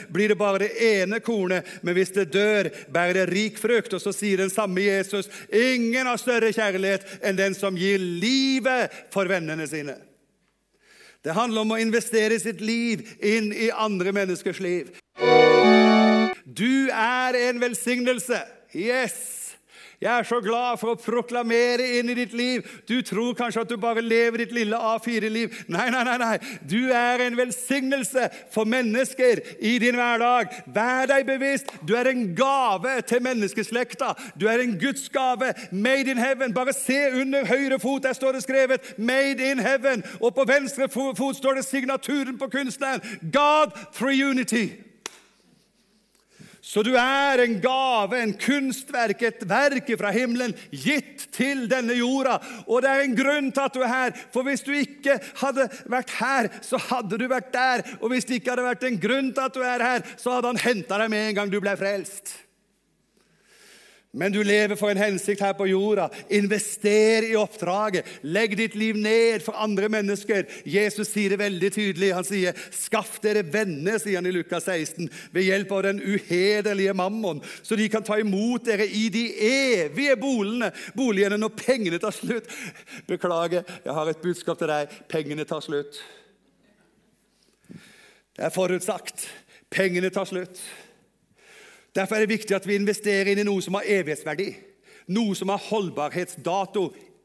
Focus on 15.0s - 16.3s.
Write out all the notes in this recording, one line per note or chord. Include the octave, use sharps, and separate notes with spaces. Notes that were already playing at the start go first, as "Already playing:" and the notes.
D#3 B3 F#4 A#4 B4 D5 F#5
A3 D#5 G#5